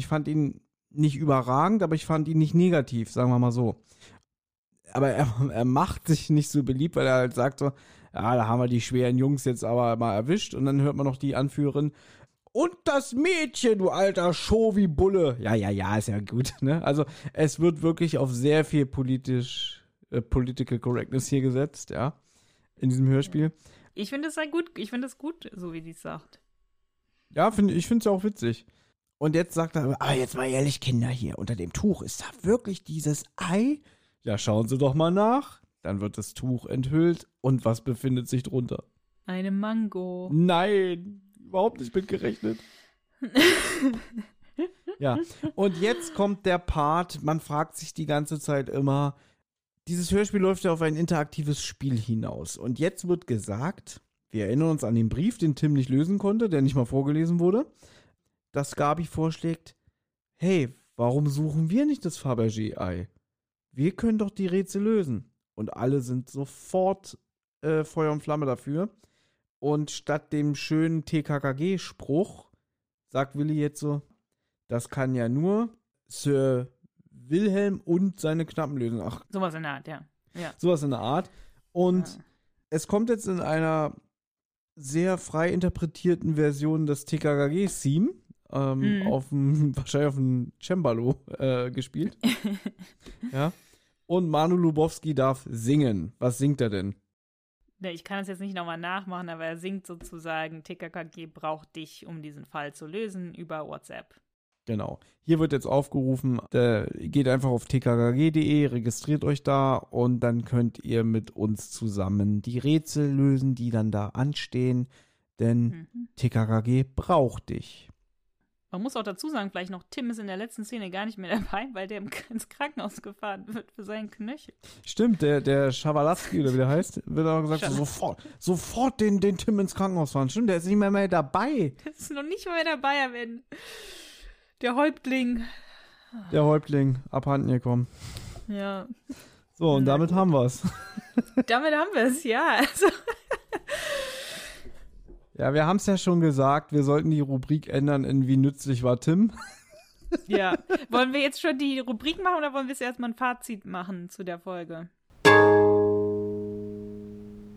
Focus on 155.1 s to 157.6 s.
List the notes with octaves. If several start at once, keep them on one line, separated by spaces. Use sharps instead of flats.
G#2 G#3 C#5 A5